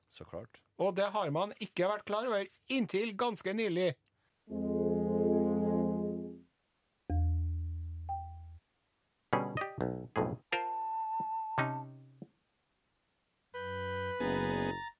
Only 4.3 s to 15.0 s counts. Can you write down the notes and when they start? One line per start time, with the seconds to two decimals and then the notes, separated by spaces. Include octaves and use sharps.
4.50 F2 G#3
7.10 E2
8.09 G5
9.33 B2 D3 G3 C#4 G#4
9.57 G4 D5 D#5
9.81 B1
10.16 B1 F2 A2 G#4
10.52 F4 A#4 C5 A5
11.58 C3 C#4 D#4
13.55 F#2 B4 G6
14.20 F#1 B3 G#4 A#5 A6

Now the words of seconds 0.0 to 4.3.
Så klart. Og det har man ikke vært klar over inntil ganske nylig.